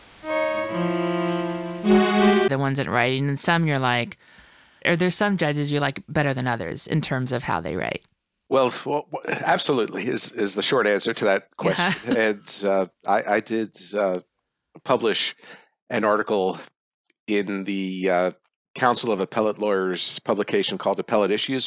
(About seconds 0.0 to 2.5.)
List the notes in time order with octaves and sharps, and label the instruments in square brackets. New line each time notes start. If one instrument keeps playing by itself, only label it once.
[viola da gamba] D#4 C#5
F3 E4
[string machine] G#3 F#4
[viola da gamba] A3 G4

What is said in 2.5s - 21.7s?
the ones that writing, and some you're like, are there some judges you like better than others in terms of how they write? Well, well absolutely is is the short answer to that question. Yeah. and uh, I, I, did uh, publish an article in the uh, Council of Appellate Lawyers publication called Appellate Issues